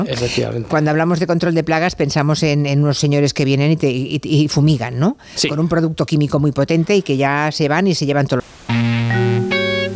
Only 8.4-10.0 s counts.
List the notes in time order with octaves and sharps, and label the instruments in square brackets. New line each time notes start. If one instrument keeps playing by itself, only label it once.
[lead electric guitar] A#2 [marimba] A#3
[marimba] G3 F#4
[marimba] G#2 G4 [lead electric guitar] C#5